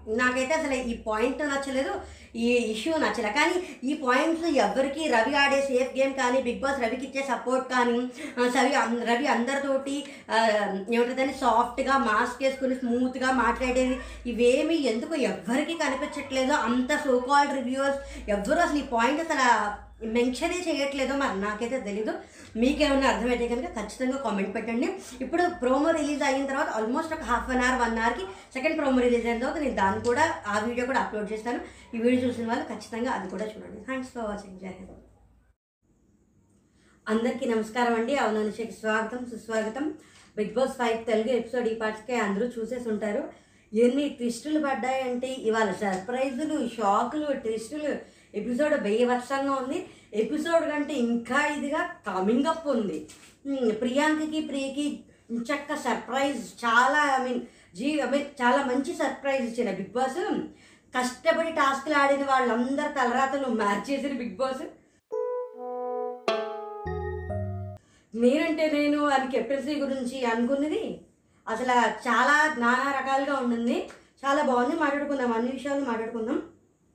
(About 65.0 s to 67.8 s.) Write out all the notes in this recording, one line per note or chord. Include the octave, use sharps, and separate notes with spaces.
A4 B4
B3
A3 G#4
E2 F#4 A#6
G2 D#5 F5